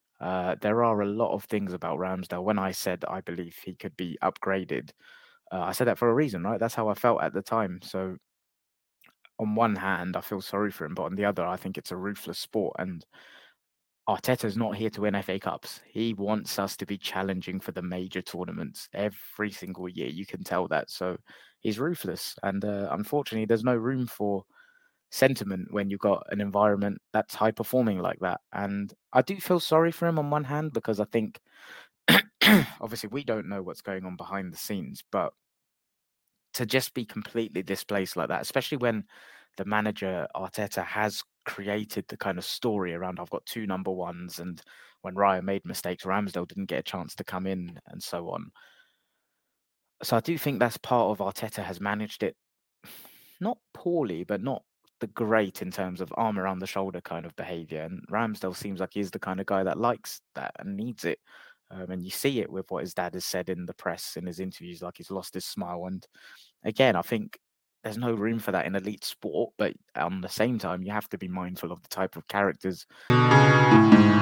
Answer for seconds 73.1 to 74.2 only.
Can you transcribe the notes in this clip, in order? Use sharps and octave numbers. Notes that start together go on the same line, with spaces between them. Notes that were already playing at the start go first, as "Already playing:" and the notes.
Already playing: B2 D3
C#3
A2
G#2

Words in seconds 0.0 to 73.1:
Uh, there are a lot of things about Ramsdale. When I said I believe he could be upgraded, uh, I said that for a reason, right? That's how I felt at the time. So, on one hand, I feel sorry for him, but on the other, I think it's a ruthless sport. And Arteta's not here to win FA Cups. He wants us to be challenging for the major tournaments every single year. You can tell that. So, he's ruthless. And uh, unfortunately, there's no room for sentiment when you've got an environment that's high performing like that. And I do feel sorry for him on one hand because I think obviously we don't know what's going on behind the scenes, but to just be completely displaced like that, especially when the manager Arteta has created the kind of story around I've got two number ones and when Raya made mistakes, Ramsdale didn't get a chance to come in and so on. So I do think that's part of Arteta has managed it not poorly, but not the great in terms of arm around the shoulder kind of behavior. And Ramsdale seems like he's the kind of guy that likes that and needs it. Um, and you see it with what his dad has said in the press in his interviews, like he's lost his smile. And again, I think there's no room for that in elite sport, but on the same time, you have to be mindful of the type of characters